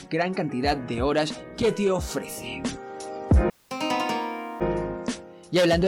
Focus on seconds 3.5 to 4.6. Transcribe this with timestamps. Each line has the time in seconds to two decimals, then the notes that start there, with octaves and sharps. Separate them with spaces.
3.71 C4
3.80 D#4
3.90 B3
4.00 F4
4.09 A#3